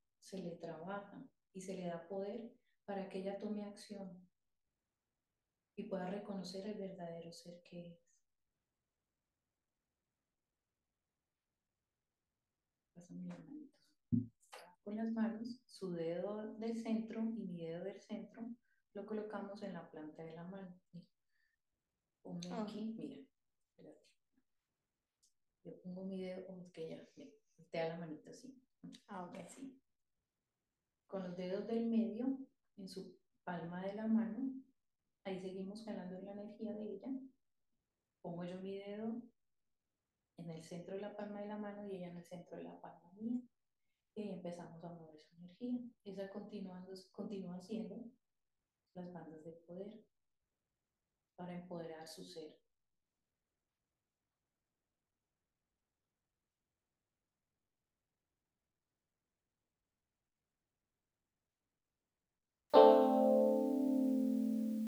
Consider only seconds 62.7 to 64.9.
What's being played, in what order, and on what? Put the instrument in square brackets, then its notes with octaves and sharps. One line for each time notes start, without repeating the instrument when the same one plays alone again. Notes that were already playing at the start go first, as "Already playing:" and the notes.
[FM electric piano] A3 C4 D4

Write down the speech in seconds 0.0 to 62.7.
se le trabaja y se le da poder para que ella tome acción y pueda reconocer el verdadero ser que es. Pásame las manitos. Con las manos, su dedo del centro y mi dedo del centro lo colocamos en la planta de la mano. Ponme Ah. aquí, mira, Yo pongo mi dedo, es que ya, mira, te da la manita así. Ah, ok. Así. Con los dedos del medio en su palma de la mano, ahí seguimos jalando la energía de ella. Pongo yo mi dedo en el centro de la palma de la mano y ella en el centro de la palma mía. Y ahí empezamos a mover su energía. Esa continuando, continúa siendo las bandas de poder para empoderar su ser.